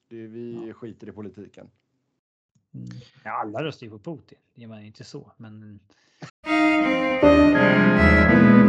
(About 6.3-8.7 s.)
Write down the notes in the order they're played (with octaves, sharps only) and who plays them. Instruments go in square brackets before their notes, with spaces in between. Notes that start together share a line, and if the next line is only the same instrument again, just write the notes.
[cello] D#4 F5
C4
[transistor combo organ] D#2 [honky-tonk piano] D4 [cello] D#5
[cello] C3 G3 [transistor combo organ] F3 G#3 G#4
[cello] D#2 E5
[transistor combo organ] B2 B3 [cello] G#3 [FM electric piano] A#3 E4 B4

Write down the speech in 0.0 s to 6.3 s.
Det är vi ja. skiter i politiken. Mm. Ja, alla röstar ju på Putin. Det är man inte så, men.